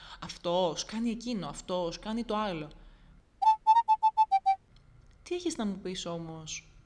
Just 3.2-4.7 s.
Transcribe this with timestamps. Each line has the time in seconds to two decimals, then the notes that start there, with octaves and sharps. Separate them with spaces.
3.42 G5
3.45 A5
3.67 A5
3.75 A#5
3.88 A5
4.03 A5
4.17 A5
4.32 G5
4.46 G5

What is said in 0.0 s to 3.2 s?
Αυτός κάνει εκείνο, αυτός κάνει το άλλο.